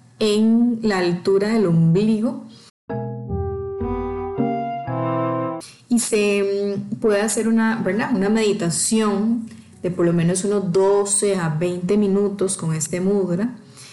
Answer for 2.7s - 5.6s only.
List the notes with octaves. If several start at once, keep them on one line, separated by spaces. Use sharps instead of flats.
B2 G#3 C4 A#4 E5 G#5
E2 G2 G4
G1 F2 A#3 B3
C#3 A#3 C#4 A#4 F5
B2 E3 C4 G#5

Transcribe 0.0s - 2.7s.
en la altura del ombligo